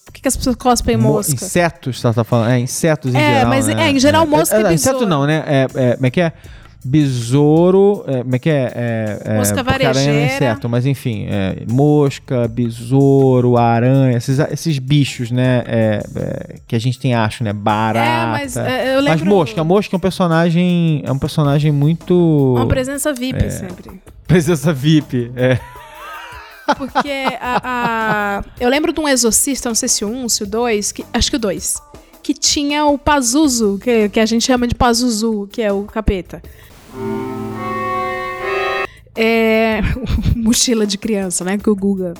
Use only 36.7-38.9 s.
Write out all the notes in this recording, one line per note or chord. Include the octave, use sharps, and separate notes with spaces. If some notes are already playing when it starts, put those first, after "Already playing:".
A2 C3
F#4 C5
F#4 G4 C5 C#5 D#5 E5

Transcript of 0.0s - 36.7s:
Por que, que as pessoas cospem Mo- mosca? Insetos, você tá falando? É, insetos em É, geral. mas né? é, em geral, mosca é, e é, Inseto não, né? É, é, como é que é? Besouro. É, como é que é? é, é Mosca é varejeira. inseto, mas enfim. é, mosca, besouro, aranha, esses, esses bichos, né? é, é, que a gente tem, acho, né? Barata. É, mas é, eu Mas lembro. mosca, a mosca é um personagem. É um personagem muito. Uma presença VIP É. sempre. Presença VIP. É. Porque a, a- eu lembro de um exorcista, não sei se o um, se o dois, que, acho que o dois, que tinha o Pazuzu, que, que a gente chama de Pazuzu, que é o capeta.